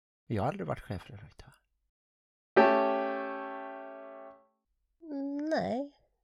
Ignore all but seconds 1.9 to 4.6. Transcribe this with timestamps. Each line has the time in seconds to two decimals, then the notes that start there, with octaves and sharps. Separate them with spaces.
2.56 A3 C#4 G4 G5 A5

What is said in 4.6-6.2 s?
Mm, nej,